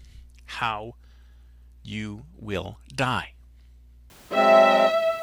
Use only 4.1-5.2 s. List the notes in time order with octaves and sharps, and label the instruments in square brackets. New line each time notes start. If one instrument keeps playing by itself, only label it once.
[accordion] F#3 G#3 C4 [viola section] E5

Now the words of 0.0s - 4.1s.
how you will die.